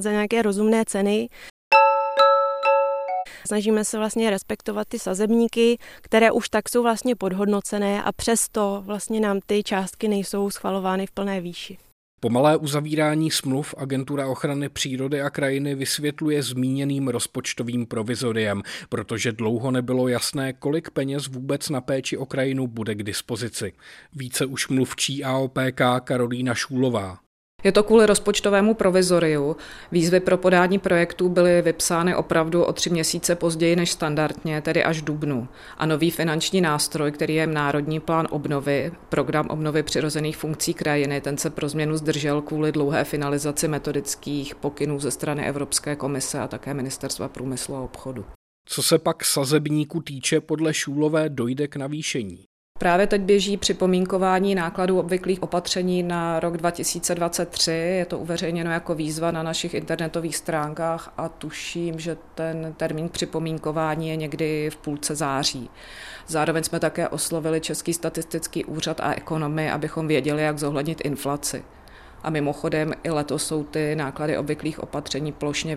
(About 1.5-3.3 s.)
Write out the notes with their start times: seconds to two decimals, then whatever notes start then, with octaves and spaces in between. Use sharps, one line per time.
1.72 C#5 A5 E6
2.17 C#5 A5 E6
2.63 C#5 A5 E6
3.08 F#5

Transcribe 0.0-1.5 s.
za nějaké rozumné ceny.